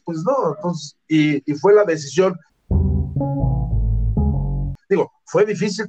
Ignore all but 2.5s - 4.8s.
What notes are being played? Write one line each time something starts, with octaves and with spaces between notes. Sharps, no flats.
B1 E2 C#3 G3
C#3 C#4
A1 C3 E3
G#1 A2
D2 C#3 G#3
F#1 C#3